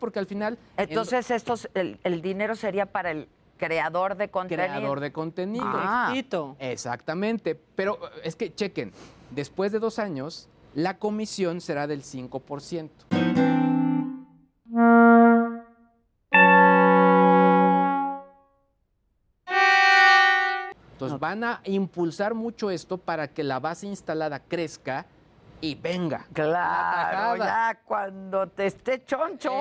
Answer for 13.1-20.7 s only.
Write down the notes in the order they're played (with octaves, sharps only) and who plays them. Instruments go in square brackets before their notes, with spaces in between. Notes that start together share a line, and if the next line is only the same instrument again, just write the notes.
[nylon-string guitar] F3 B3 D#4 E4 C5 C#5
E3 C4 D4
[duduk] A#3
[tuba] F#3 [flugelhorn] C#4 [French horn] B4 [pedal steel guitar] A5
[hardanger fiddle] F#4 G4